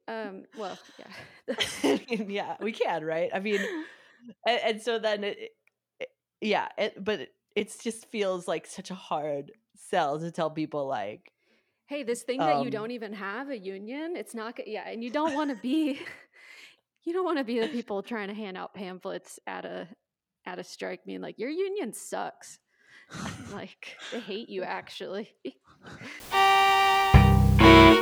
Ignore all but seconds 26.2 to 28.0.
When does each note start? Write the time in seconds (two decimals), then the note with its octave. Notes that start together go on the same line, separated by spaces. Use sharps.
26.32 G4 A#5
27.14 C2 G2 D#3
27.60 A2 E4 F#4 A#4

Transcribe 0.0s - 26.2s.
Um, well, yeah, yeah, we can, right? I mean, and, and so then, it, yeah, it, but it, it just feels like such a hard sell to tell people like, hey, this thing that you Um, don't even have a union, it's not. Yeah, and you don't want to be, you don't want to be the people trying to hand out pamphlets at a at a strike, being like, your union sucks. like they hate you, actually.